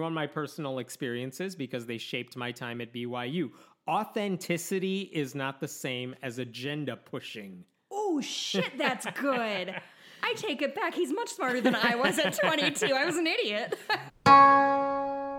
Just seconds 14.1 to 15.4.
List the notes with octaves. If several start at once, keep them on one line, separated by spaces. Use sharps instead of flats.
C#4